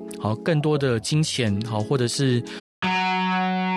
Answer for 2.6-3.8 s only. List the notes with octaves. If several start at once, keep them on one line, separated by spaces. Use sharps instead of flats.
F#3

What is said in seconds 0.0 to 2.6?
好，更多的金钱，好，或者是